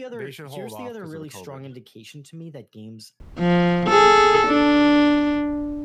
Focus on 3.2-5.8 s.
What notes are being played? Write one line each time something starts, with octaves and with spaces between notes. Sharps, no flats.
F3
G#4 A4
D4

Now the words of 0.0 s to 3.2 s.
other here's the off other 'cause of the really strong indication to me that games